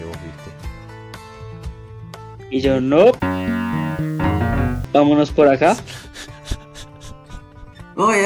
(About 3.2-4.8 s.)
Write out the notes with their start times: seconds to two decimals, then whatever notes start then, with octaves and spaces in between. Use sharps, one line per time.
3.22 F#2 C#4
3.48 A#3
3.73 D#3
3.99 D#3
4.19 F#2
4.24 F2 G#2
4.41 A#2
4.49 F#1 C#3
4.57 B2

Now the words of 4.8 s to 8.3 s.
vámonos por acá. Oye,